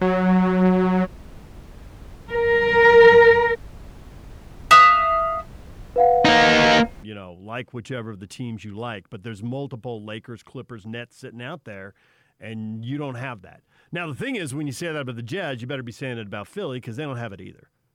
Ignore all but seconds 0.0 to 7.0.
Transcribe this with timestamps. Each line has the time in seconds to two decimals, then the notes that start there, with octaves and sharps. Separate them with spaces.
0.01 F#3
2.30 A#4
4.71 E5 F5 D#6 F#6
5.96 B4 F5 F#5
6.25 A#3 D#4